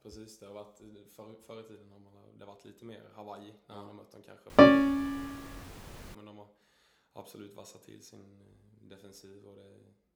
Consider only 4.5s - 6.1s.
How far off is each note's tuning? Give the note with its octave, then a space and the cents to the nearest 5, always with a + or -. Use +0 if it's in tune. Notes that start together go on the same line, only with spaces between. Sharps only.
C#4 +0 D5 +0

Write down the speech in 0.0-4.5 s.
precis. Det har varit, förr, förr i tiden har man, det har varit lite mer Hawaii när man har mött dem kanske.